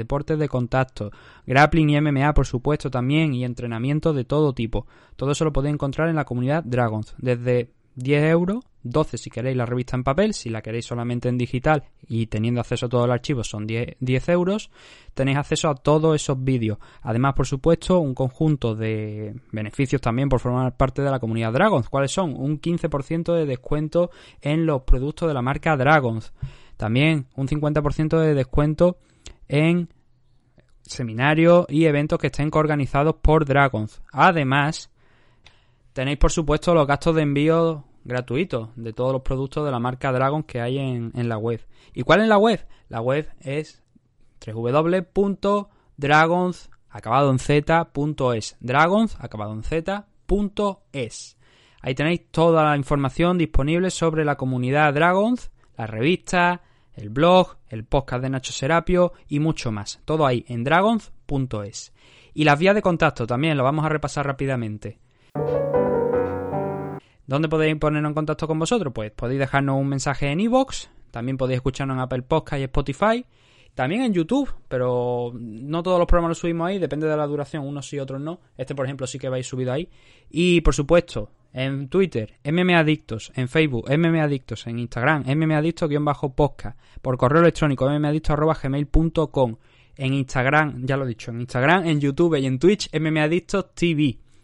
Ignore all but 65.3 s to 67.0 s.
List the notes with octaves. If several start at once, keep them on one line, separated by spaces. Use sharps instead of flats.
D3 A#4
B4
C#5
G3 B3 D4 B4
B4
A#4
F#2 B4
D3 G3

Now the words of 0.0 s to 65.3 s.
deportes de contacto, grappling y MMA por supuesto también y entrenamiento de todo tipo. Todo eso lo podéis encontrar en la comunidad Dragons, desde 10 euros, 12 si queréis la revista en papel, si la queréis solamente en digital y teniendo acceso a todo el archivo son 10, 10 euros, tenéis acceso a todos esos vídeos. Además, por supuesto, un conjunto de beneficios también por formar parte de la comunidad Dragons. ¿Cuáles son? Un 15% de descuento en los productos de la marca Dragons. También un 50% de descuento en seminarios y eventos que estén organizados por Dragons. Además, tenéis por supuesto los gastos de envío gratuitos de todos los productos de la marca Dragons que hay en, en la web. ¿Y cuál es la web? La web es www.dragons acabado en z.es. Dragons acabado en z.es. Ahí tenéis toda la información disponible sobre la comunidad Dragons, la revista, el blog, el podcast de Nacho Serapio y mucho más. Todo ahí en dragons.es. Y las vías de contacto también lo vamos a repasar rápidamente.